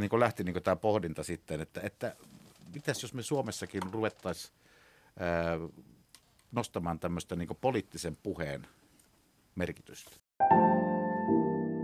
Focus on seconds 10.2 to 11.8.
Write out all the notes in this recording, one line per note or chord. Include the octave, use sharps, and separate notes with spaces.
G5
G2 F3 A3 A5
G2 E3 G3 A#3